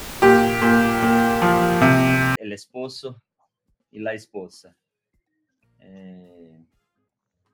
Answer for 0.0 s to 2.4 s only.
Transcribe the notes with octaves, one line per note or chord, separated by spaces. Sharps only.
A#2 G4
A#2
A#3
F3
C3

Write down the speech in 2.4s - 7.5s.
el, esposo y la esposa. Eh,